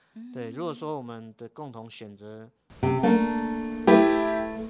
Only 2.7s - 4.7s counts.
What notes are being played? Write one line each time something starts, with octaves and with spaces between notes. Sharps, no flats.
C3
A3 A#3 D4
A3 E4 G4 B4